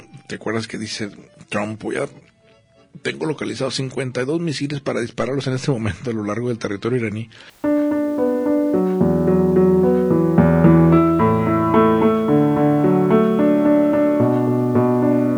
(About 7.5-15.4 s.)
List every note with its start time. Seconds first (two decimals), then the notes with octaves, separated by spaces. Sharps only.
7.64 D4
7.91 D4
8.18 B3
8.46 D4
8.74 F#3
9.01 E2
9.27 F#3
9.56 F#3
9.83 B3
10.10 E3
10.38 E2
10.64 E3
10.92 E4
11.19 A2
11.47 E4
11.74 A3
12.02 A3
12.28 D3
12.56 D3
12.84 F#3
13.10 A3
13.39 D4
13.65 D4
13.93 D4
14.20 B2
14.47 B2
14.75 B2
15.02 D4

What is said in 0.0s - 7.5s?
¿te acuerdas que dice Trump? Voy a- tengo localizados 52 misiles para dispararlos en este momento a lo largo del territorio iraní,